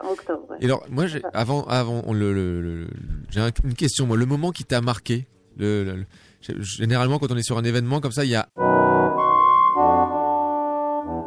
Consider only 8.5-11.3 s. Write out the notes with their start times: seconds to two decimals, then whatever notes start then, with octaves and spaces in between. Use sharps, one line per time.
8.58 F#2 B2 D#3 F#3 B4
9.18 C6 C#6
9.76 F2 D4 F#4
10.10 D4
11.04 E2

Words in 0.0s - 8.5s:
En octobre, ouais. Et alors moi j'ai avant avant on le, le- le- le- j'ai un- une question moi le moment qui t'a marqué le, le- le- généralement quand on est sur un événement comme ça il y a